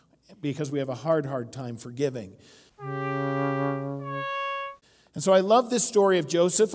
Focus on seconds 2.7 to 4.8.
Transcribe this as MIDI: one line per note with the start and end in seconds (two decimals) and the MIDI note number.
2.80 4.20 49
2.80 3.92 67
4.01 4.71 73